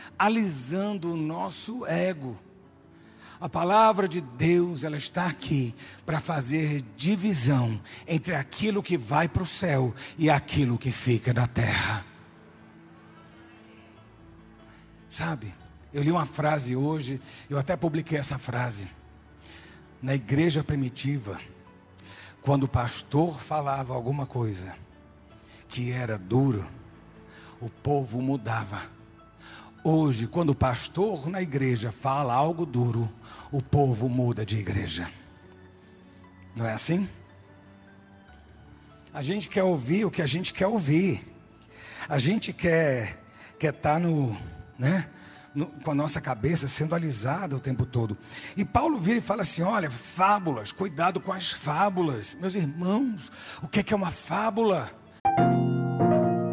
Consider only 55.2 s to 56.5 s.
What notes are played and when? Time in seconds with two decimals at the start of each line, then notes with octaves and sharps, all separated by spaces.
55.25 G5
55.37 C3 F3 A#3 F5
56.00 A#2 F3 A#3 F5
56.11 D#5
56.23 F5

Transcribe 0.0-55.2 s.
alisando o nosso ego. A palavra de Deus, ela está aqui para fazer divisão entre aquilo que vai para o céu e aquilo que fica na terra. Sabe, eu li uma frase hoje, eu até publiquei essa frase na igreja primitiva, quando o pastor falava alguma coisa que era duro, o povo mudava. Hoje, quando o pastor na igreja fala algo duro, o povo muda de igreja. Não é assim? A gente quer ouvir o que a gente quer ouvir. A gente quer quer estar tá no, né? No, com a nossa cabeça sendo alisada o tempo todo. E Paulo vira e fala assim: olha, fábulas, cuidado com as fábulas. Meus irmãos, o que é, que é uma fábula?